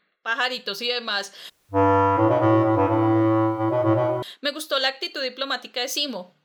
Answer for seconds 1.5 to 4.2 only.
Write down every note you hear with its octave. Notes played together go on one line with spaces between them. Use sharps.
G2
A2
B2
A2
A2
G2
A2
A2
B2
A2
B2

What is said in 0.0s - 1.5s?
pajaritos y demás.